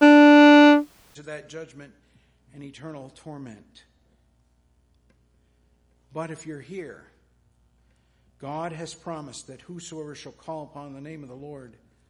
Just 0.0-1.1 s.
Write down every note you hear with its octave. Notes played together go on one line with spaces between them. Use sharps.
D4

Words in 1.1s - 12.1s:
to that judgment and eternal torment. But if you're here, God has promised that whosoever shall call upon the name of the Lord